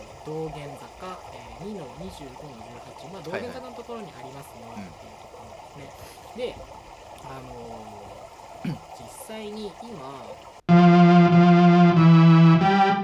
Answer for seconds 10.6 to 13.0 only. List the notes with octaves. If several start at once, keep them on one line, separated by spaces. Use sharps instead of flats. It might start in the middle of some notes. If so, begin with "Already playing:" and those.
F3
F3
E3
G3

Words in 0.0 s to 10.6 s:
道玄坂、えー、2の25の18、まあ、道玄坂のところにありますね、っていうところですね、で あのー実際に今